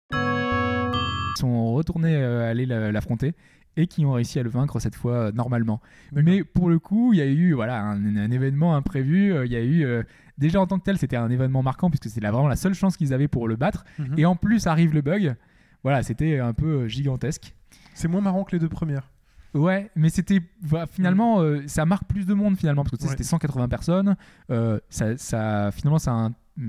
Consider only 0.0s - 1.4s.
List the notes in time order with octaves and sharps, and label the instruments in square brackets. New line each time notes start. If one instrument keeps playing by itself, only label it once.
[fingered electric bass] G#2 D3 [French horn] B3 [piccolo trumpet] C#5 [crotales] C#6 E6 G#6
[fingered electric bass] F#2 A2
[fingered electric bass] F2 G#2 C3 [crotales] D6 G7